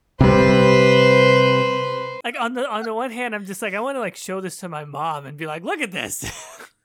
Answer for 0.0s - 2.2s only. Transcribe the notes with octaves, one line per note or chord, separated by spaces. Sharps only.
C3 G3 B4 C5